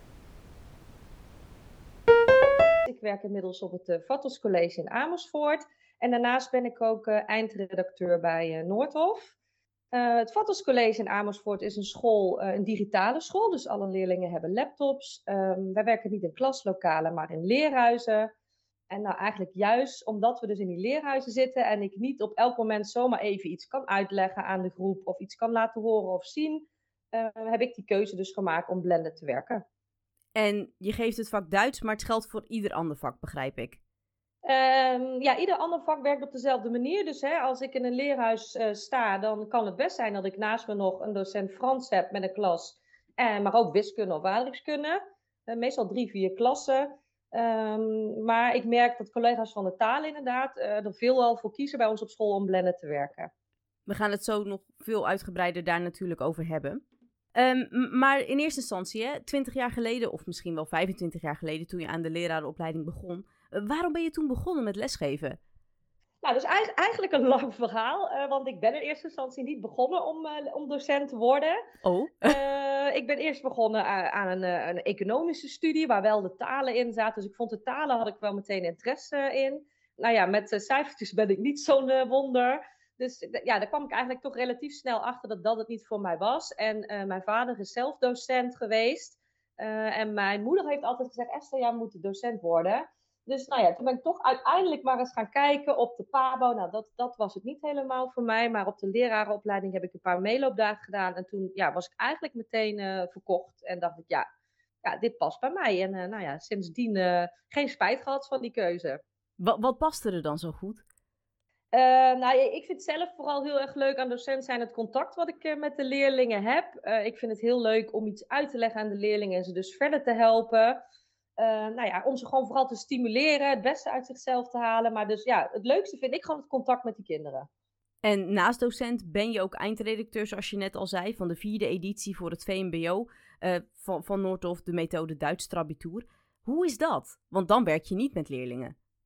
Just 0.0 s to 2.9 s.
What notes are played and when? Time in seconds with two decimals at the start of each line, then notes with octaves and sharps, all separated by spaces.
2.08 A#4
2.28 C5
2.42 C#5
2.59 E5